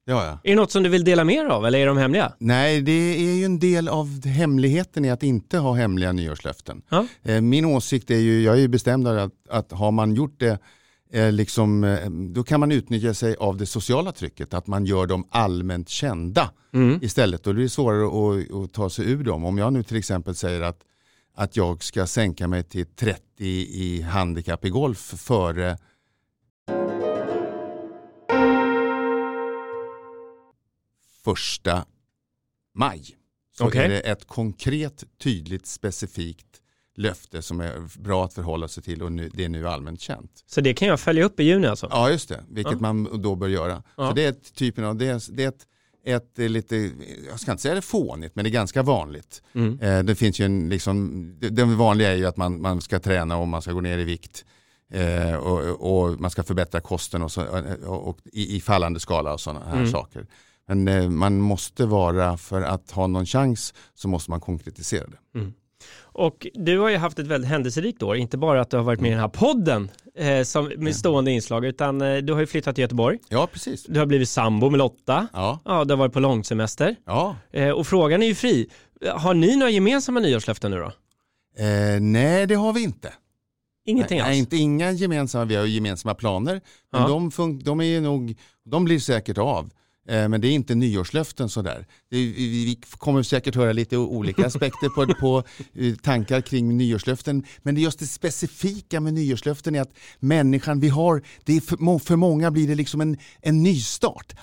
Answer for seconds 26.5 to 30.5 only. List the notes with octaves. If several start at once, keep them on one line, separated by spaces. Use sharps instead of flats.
F3 G#3 B3 C#4 D#4
F4 G4 B4
A4 B4 D5 D#5
C3 F#3 G#3 E4
E4 F4 A4 C5
C4 A#4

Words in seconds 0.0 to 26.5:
det har jag. Är det något som du vill dela mer av eller är de hemliga? Nej, det är ju en del av hemligheten i att inte ha hemliga nyårslöften. Ja. Eh, Min åsikt är ju, jag är ju bestämd att, att har man gjort det, eh, liksom, eh, då kan man utnyttja sig av det sociala trycket, att man gör dem allmänt kända Mm. istället. Är det svårare att, att ta sig ur dem. Om jag nu till exempel säger att, att jag ska sänka mig till 30 i handikapp i golf före